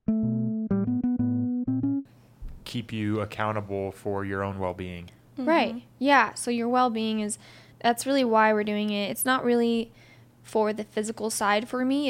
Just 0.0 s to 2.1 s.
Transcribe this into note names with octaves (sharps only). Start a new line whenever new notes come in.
A3
B2
A2 G3
B3
B3
A2 B3
A#2 C4
C#4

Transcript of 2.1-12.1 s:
keep you accountable for your own well-being. Mm-hmm. Right. Yeah. So your well-being is that's really why we're doing it. It's not really for the physical side for me.